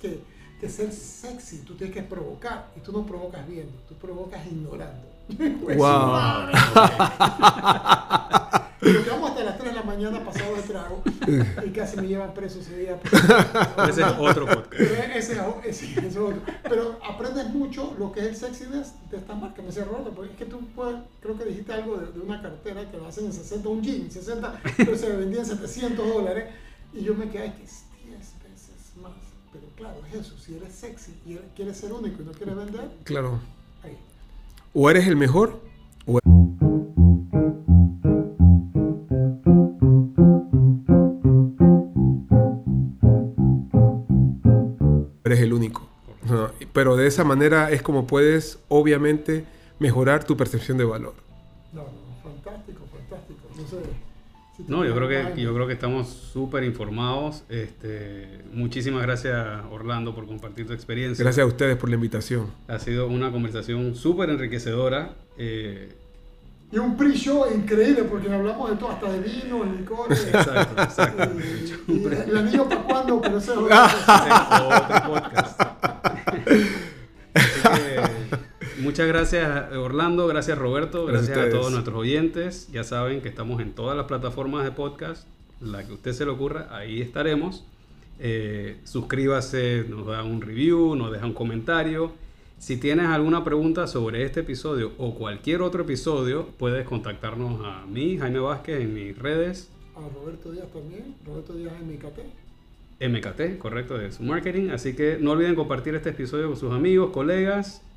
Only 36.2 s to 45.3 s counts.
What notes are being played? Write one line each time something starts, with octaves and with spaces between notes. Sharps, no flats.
F2
D#3 G#3
F2
D#3 G#3
F2
D#3 G#3
F2
D#3 G#3
C3
F3 C4
C3
F3 C4
C3
F3 C4
C3
F3 C4
C2
A#2 G#3 C4
C2
A#2 G#3 C4
C2
A#2 G#3 C4
C2
A#2 G#3 C4
D2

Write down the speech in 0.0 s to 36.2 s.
que, que ser sexy, tú tienes que provocar. Y tú no provocas viendo, tú provocas ignorando. Pues, Wow. quedamos hasta las 3 de la mañana pasado de trago y casi me llevan preso ese día. Ese es otro podcast. Ese, ese- ese es otro. Pero aprendes mucho lo que es el sexiness de esta marca. Me dice porque es que tú puedes, creo que dijiste algo de, de una cartera que lo hacen en 60, un jean, 60, pero se vendía en 700 dólares. Y yo me quedé que es 10 veces más. Pero claro, es eso. Si eres sexy y eres- quieres ser único y no quieres vender, Claro. ahí. O eres el mejor o